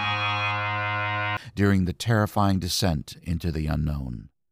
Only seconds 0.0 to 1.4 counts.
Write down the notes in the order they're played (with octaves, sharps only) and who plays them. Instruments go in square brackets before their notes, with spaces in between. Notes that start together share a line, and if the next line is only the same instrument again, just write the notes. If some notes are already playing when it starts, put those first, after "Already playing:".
Already playing: [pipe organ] G#2 G#3 G#5 C#6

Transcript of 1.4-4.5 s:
during the terrifying descent into the unknown.